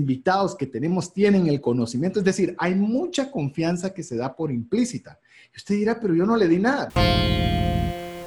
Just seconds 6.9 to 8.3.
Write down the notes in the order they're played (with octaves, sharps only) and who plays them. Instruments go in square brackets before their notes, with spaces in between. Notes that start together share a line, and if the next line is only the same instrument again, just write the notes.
[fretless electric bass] E1 A1 G#2 [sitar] F3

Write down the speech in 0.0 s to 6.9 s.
invitados que tenemos tienen el conocimiento, es decir, hay mucha confianza que se da por implícita. Usted dirá, pero yo no le di nada.